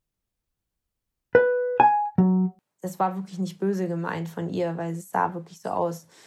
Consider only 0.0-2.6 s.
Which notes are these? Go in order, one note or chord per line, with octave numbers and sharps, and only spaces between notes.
B4
G#5
F#3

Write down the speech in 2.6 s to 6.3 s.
das war wirklich nicht böse gemeint von ihr, weil es sah wirklich so aus,